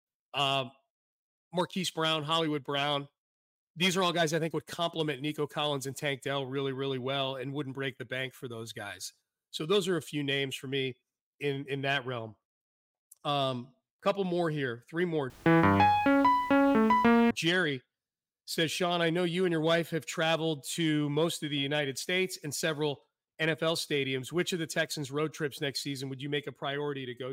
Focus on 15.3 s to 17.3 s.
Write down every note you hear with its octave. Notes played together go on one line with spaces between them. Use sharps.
E3
G2
G#5
C#4
B5
C#4
A3
B5
A#3